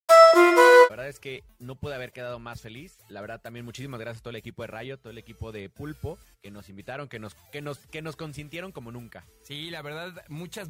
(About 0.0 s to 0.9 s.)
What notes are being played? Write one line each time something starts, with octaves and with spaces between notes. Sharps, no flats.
E5
F4
B4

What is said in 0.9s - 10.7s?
verdad es que no pude haber quedado más feliz. La verdad también muchísimas gracias a todo el equipo de Rayo, todo el equipo de Pulpo que nos invitaron, que nos que nos que nos consintieron como nunca. Sí, la verdad, muchas,